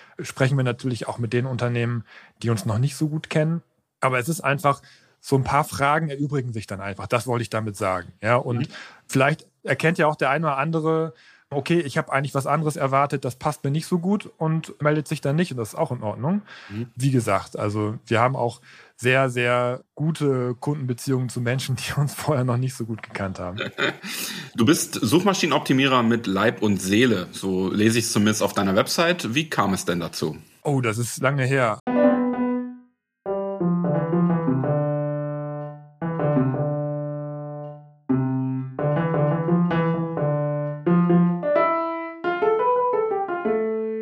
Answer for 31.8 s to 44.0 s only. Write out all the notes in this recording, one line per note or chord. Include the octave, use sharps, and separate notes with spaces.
B3
D4
C4
B3
B3
G3
F3
D3
E3
F3
E3
C3
D3
E3
D3
C3
D3
C3
D3
E3
D3
E3
F3
E3
E3
D3
F3
F3
D4
E4
F4
A4
B4
B4
A4
G4
F4
A3